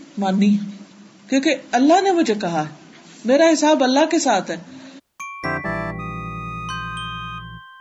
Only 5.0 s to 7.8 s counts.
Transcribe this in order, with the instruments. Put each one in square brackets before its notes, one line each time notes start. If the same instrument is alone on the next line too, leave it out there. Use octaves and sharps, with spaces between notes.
[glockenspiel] C#6 D7
[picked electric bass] F2 D3 [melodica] E4 G4 C5 [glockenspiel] B6
[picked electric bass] A#1 E3 G3 [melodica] E4 D5 A5
[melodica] D#6
[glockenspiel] C6 G6
G7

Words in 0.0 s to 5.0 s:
ماننی ہے۔ کیونکہ اللہ نے مجھے کہا ہے، میرا حساب اللہ کے ساتھ ہے۔